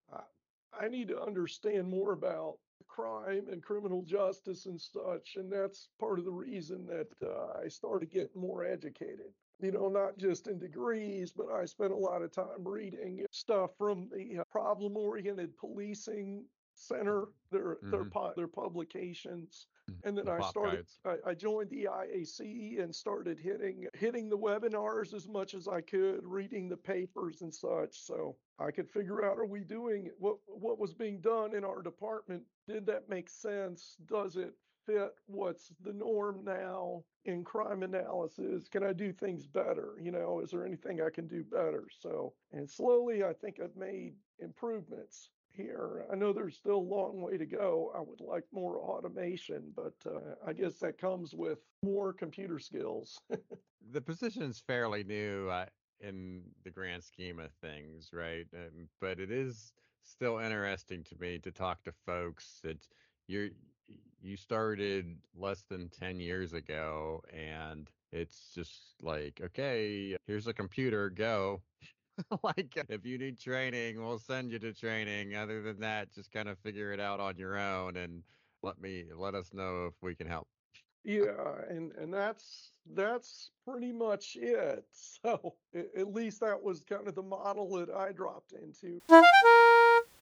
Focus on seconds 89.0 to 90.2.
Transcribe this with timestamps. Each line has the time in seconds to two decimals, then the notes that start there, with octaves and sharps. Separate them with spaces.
89.11 E4
89.22 F5
89.33 G5
89.44 A#4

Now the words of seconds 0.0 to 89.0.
I, I need to understand more about crime and criminal justice and such. And that's part of the reason that uh, I started getting more educated. You know, not just in degrees, but I spent a lot of time reading stuff from the problem oriented policing center, their mm-hmm. their their publications, mm-hmm. and then the I started. I, I, joined the IAC and started hitting hitting the webinars as much as I could, reading the papers and such, so I could figure out: Are we doing what what was being done in our department? Did that make sense? Does it fit what's the norm now in crime analysis? Can I do things better? You know, is there anything I can do better? So, and slowly, I think I've made improvements here. I know there's still a long way to go. I would like more automation, but uh, I guess that comes with more computer skills. the position is fairly new uh, in the grand scheme of things, right? Um, but it is still interesting to me to talk to folks that you're you started less than 10 years ago and it's just like okay here's a computer go like uh, if you need training, we'll send you to training. Other than that, just kind of figure it out on your own and let me let us know if we can help. Yeah, and and that's that's pretty much it. So at least that was kind of the model that I dropped into.